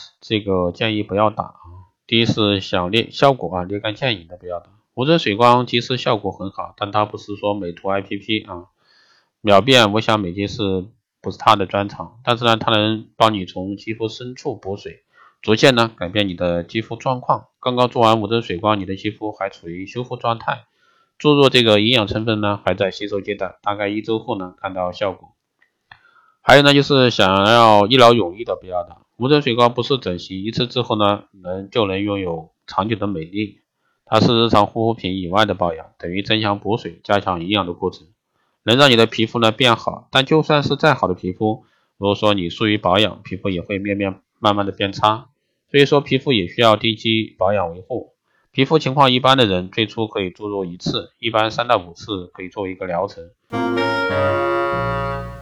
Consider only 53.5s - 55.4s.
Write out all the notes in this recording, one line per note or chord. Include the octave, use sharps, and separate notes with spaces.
A2 A#3 C4 F4
C#4 A#4 A#6
G2 C#3 C#5 D#5
F4
A#1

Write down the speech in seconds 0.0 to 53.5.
这个建议不要打啊。第一是想裂效果啊，立竿见影的不要打。无针水光其实效果很好，但它不是说美图 A P P 啊，秒变无瑕美肌是。不是它的专长，但是呢，它能帮你从肌肤深处补水，逐渐呢改变你的肌肤状况。刚刚做完无针水光，你的肌肤还处于修复状态，注入这个营养成分呢还在吸收阶段，大概一周后呢看到效果。还有呢，就是想要一劳永逸的不要打无针水光，不是整形，一次之后呢能就能拥有长久的美丽，它是日常护肤品以外的保养，等于增强补水、加强营养的过程。能让你的皮肤呢变好，但就算是再好的皮肤，如果说你疏于保养，皮肤也会面面慢慢的变差。所以说皮肤也需要定期保养维护。皮肤情况一般的人，最初可以注入一次，一般三到五次可以做一个疗程。